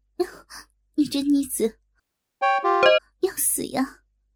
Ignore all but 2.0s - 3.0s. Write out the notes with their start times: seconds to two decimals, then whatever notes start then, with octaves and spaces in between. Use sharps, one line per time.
2.42 C#5 G5
2.64 F4 G4
2.83 C5 D#5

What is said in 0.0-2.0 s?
你这女子